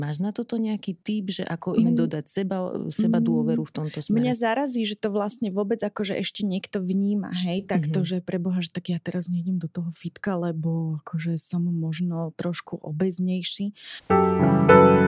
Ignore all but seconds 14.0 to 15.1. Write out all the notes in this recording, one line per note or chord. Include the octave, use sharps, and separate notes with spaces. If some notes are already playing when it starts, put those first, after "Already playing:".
F#2 G4 A4
C#3 E3 G3
F#2 A4 B4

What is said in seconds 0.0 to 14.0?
Máš na toto nejaký typ, že ako im dodať seba, seba mhm. dôveru v tomto smere? Mňa zarazí, že to vlastne vôbec akože ešte niekto vníma, hej, takto, mm-hmm. že preboha, že tak ja teraz nejdem do toho fitka, lebo akože som možno trošku obeznejší.